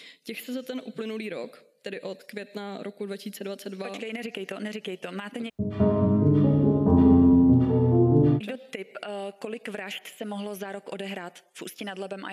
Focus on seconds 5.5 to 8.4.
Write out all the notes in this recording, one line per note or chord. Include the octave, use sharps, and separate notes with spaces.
G#2
G#2
G#2
D3
C#4
G#3
F2
F2
F2
B2
A4
F4
D3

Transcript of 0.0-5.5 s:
Těch se za ten uplynulý rok, tedy od května roku 2022. Počkej, neříkej to, neříkej to. Máte Dobře.